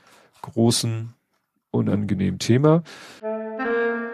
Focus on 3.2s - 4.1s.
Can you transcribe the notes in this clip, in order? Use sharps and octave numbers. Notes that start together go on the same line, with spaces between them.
A3
C4
A#3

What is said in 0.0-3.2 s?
großen unangenehmen Thema.